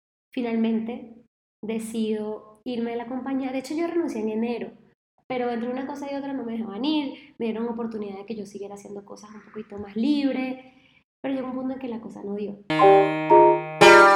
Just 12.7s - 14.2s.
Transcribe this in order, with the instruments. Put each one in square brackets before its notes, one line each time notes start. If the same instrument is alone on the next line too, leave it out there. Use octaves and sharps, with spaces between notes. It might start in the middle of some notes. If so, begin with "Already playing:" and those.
Already playing: [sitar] D#3
[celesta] G4 D5 G5 C6
F4 G#4 D#5 A#5
[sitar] G3 [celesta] F4 G#4 D#5 A#5